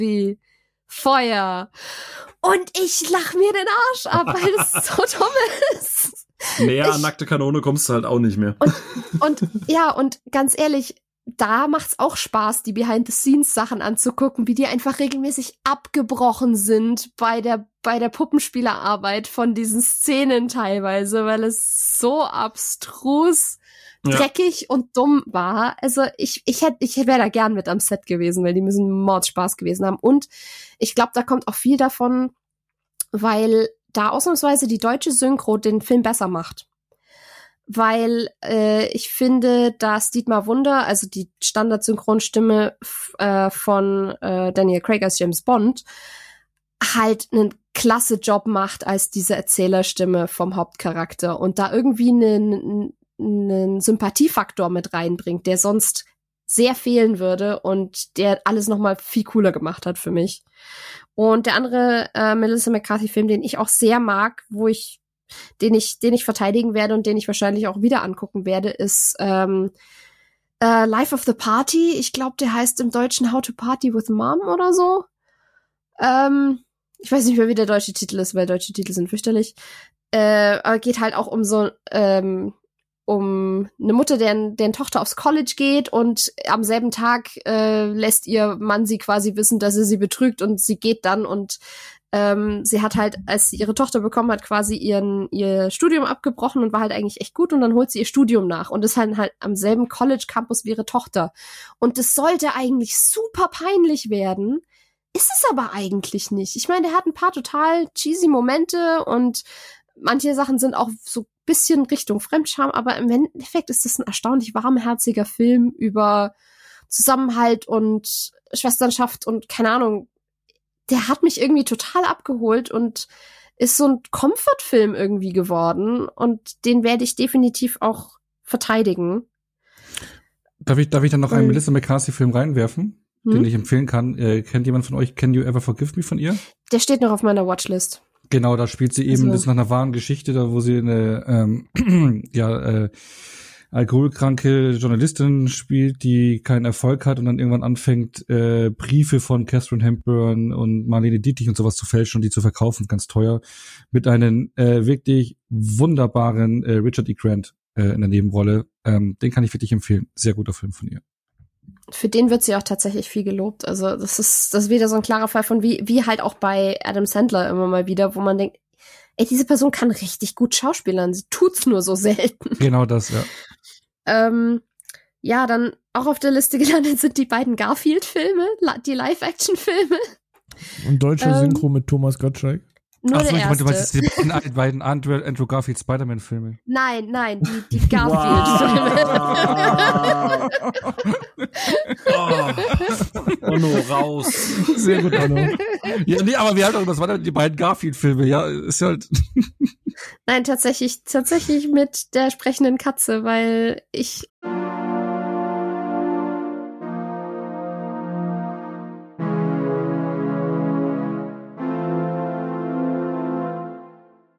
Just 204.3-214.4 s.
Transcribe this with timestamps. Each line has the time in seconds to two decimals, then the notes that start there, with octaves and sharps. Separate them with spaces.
204.42 F#3 A#3 D4 F4
206.80 F3 A#3 D#4
209.18 C#3 E3 G#3 C#4
211.56 E3 A3 C4 F4